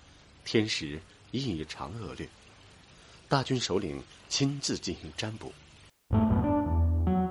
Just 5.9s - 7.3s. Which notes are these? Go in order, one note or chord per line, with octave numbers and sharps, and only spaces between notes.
D1 G#2 A3
E1 A#1 F#2 B2
D4
E2
F#3